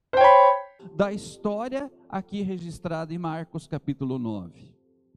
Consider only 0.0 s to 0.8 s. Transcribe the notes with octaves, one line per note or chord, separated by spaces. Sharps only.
C5 C#5 G5 B5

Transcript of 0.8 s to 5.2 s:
da história aqui registrada em Marcos capítulo 9.